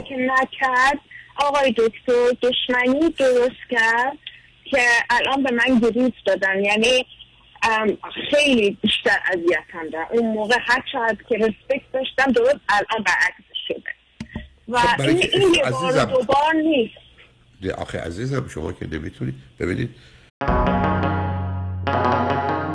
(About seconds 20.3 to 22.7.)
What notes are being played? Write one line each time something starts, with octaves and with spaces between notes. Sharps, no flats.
C#3
F#2 B2
C#3
D#3
C#3
C#3
B2
B2
C#3
C#3
D#3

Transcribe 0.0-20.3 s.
که نکرد آقای دکتر دشمنی درست کرد که الان به من گریز دادن. یعنی خیلی بیشتر اذیتم دارم اون موقع. هر چقدر که رسپکت داشتم درست الان برعکس شده. و خب، این, این یه بار دو بار نیست. ده آخه عزیزم شما که نمی‌تونید ببینید